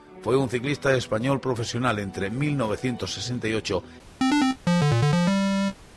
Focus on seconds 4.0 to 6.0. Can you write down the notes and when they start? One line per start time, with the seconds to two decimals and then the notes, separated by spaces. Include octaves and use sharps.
4.21 C4
4.32 D4
4.41 C4
4.67 F3
4.82 D3
4.92 A#2
5.02 D3
5.13 F3
5.27 G3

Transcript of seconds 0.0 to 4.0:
fue un ciclista español profesional entre 1968